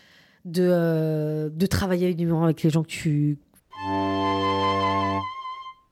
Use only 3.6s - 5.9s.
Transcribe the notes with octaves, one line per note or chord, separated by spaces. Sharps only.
G2 A5 C6